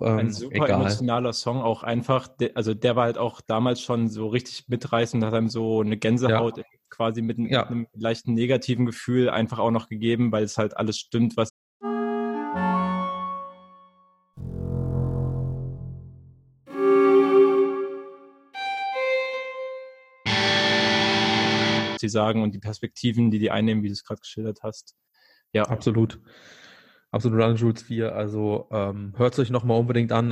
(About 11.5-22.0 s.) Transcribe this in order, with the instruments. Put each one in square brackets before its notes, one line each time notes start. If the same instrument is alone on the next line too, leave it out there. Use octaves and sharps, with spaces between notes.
[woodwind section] A#3 [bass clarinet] G#4
[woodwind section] D4
[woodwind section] F2 F5 A5 [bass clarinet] F#3
[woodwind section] C#6
[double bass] F1
[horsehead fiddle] C#4 G4
[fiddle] G5
C5
[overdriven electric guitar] A2 G3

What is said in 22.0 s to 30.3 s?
die sagen und die Perspektiven, die die einnehmen, wie du es gerade geschildert hast. Ja, absolut. Absolut Run Rules 4. Also ähm, hört es euch nochmal unbedingt an.